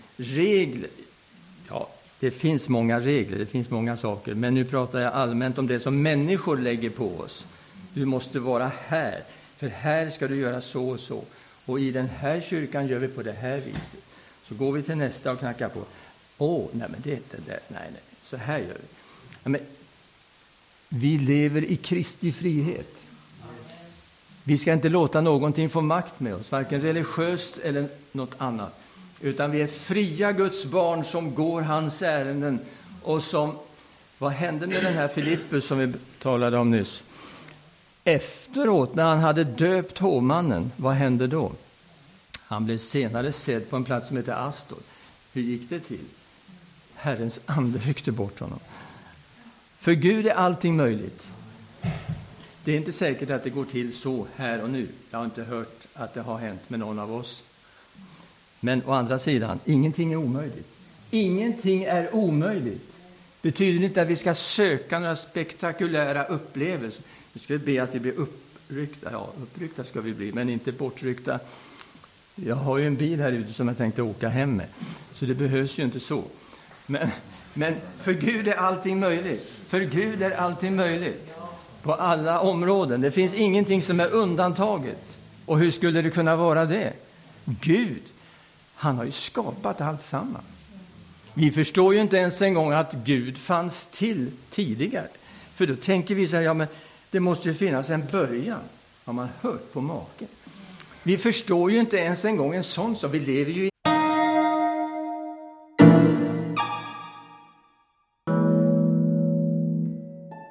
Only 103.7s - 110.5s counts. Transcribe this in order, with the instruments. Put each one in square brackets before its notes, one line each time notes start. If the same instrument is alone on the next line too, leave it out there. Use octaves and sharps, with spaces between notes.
[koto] D#4 [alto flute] F5
[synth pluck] A#2 E3 A3 D4 A#4 B6
G#5 A#5 D6 D#6
[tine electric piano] E3 G#3 A#3 [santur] F#3 G#5
[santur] A5